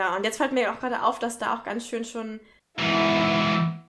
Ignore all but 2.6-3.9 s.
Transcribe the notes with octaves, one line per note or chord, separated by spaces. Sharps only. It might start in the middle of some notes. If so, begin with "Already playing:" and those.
G#2 E3 B3 E4